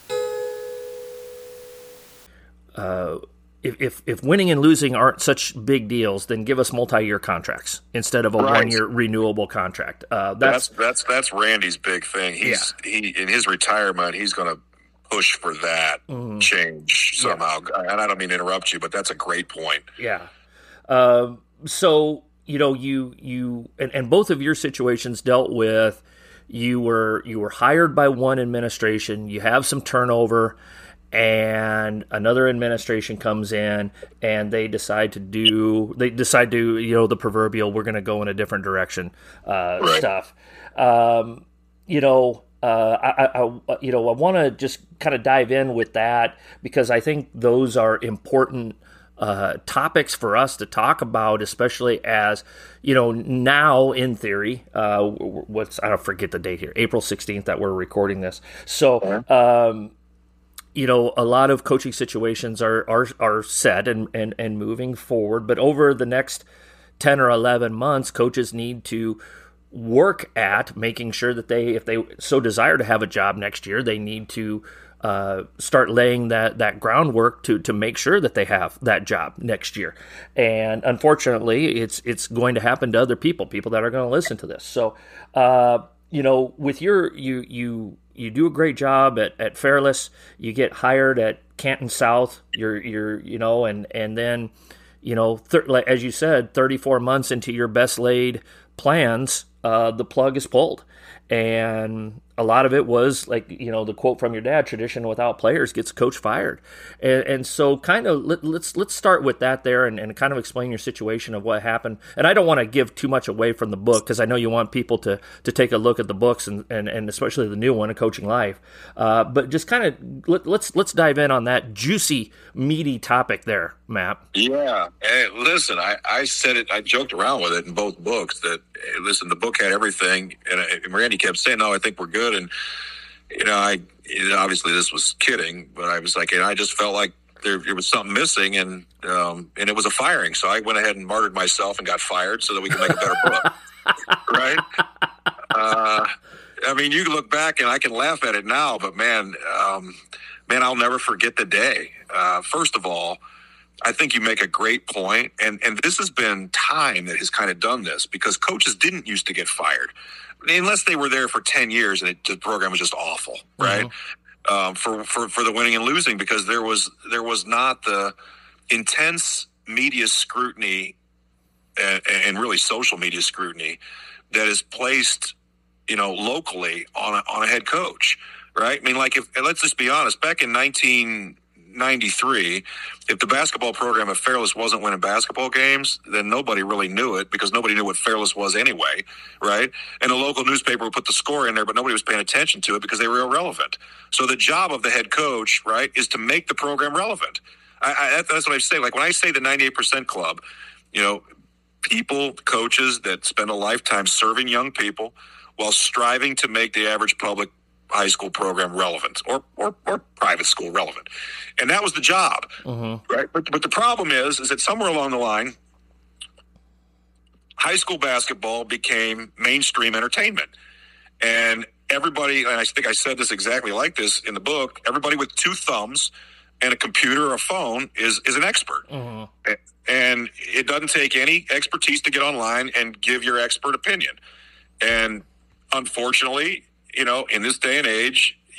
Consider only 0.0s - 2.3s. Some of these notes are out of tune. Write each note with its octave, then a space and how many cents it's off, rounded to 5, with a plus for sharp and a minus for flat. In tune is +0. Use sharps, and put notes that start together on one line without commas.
G#4 +30 B4 +0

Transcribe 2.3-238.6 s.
uh, if, if, if winning and losing aren't such big deals, then give us multi-year contracts instead of a right. one-year renewable contract. Uh, that's, that's, that's that's Randy's big thing. He's yeah. he in his retirement, he's going to push for that mm. change somehow. Yeah. And I don't mean to interrupt you, but that's a great point. Yeah. Uh, so you know, you you and, and both of your situations dealt with you were you were hired by one administration, you have some turnover, and another administration comes in and they decide to do they decide to you know the proverbial we're going to go in a different direction uh, right. stuff. Um, you know uh, I, I, you know, I want to just kind of dive in with that because I think those are important uh, topics for us to talk about, especially as you know now in theory, uh, what's I don't forget the date here, April sixteenth that we're recording this. So, um, you know, a lot of coaching situations are are are set and and and moving forward, but over the next ten or eleven months, coaches need to work at making sure that they, if they so desire to have a job next year, they need to uh, start laying that that groundwork to to make sure that they have that job next year. And unfortunately, it's it's going to happen to other people, people that are going to listen to this. So, uh, you know, with your you you you do a great job at, at Fairless. You get hired at Canton South. You're you're you know, and and then you know, thir- as you said, 34 months into your best laid plans, uh, the plug is pulled. And a lot of it was like you know the quote from your dad tradition without players gets coach fired. And, and so kind of let, us let's, let's start with that there and, and kind of explain your situation of what happened. And i don't want to give too much away from the book because i know you want people to to take a look at the books and and, and especially the new one a coaching life. Uh, but just kind of let, let's let's dive in on that juicy meaty topic there matt. Yeah. Hey, listen I, I said it i joked around with it in both books that hey, listen the book had everything and, and randy kept saying no i think we're good. And you know, I obviously this was kidding, but I was like, and I just felt like there, there was something missing, and um, and it was a firing. So I went ahead and martyred myself and got fired so that we could make a better book, right? Uh, I mean, you look back and I can laugh at it now, but man, um, man, I'll never forget the day. Uh, first of all, I think you make a great point, and and this has been time that has kind of done this because coaches didn't used to get fired unless they were there for 10 years and it, the program was just awful, right? Mm-hmm. Um, for, for, for the winning and losing because there was, there was not the intense media scrutiny and, and really social media scrutiny that is placed, you know, locally on a, on a head coach, right? I mean, like if, let's just be honest, back in 19, 93, if the basketball program at Fairless wasn't winning basketball games, then nobody really knew it because nobody knew what Fairless was anyway, right? And the local newspaper would put the score in there, but nobody was paying attention to it because they were irrelevant. So the job of the head coach, right, is to make the program relevant. I, I, that's what I say. Like when I say the 98% club, you know, people, coaches that spend a lifetime serving young people while striving to make the average public high school program relevant or, or, or private school relevant. And that was the job. Mm-hmm. Right. But, but the problem is, is that somewhere along the line, high school basketball became mainstream entertainment. And everybody, and I think I said this exactly like this in the book, everybody with two thumbs and a computer or a phone is, is an expert. Mm-hmm. And it doesn't take any expertise to get online and give your expert opinion. And unfortunately, you know, in this day and age,